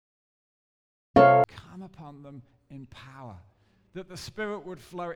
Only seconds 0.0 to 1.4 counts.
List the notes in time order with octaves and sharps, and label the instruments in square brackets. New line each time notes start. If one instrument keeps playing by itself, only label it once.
[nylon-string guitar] C3 A4 C#5 [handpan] F5